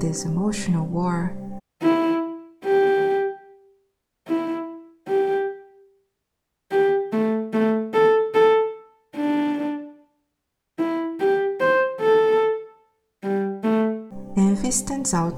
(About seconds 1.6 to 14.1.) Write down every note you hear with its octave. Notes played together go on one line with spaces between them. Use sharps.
E4
G4
E4
G4
G4
A3
A3
A4
A4
D4
E4
G4
C5
A4
G3
A3